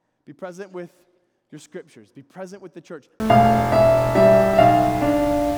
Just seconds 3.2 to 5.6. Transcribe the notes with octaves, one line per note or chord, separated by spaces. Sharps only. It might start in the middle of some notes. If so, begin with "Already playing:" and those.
Already playing: A3
E1 F5
E1 E5
G3 E5
E5
B1 F5
D4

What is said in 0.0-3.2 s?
Be present with your scriptures, be present with the church.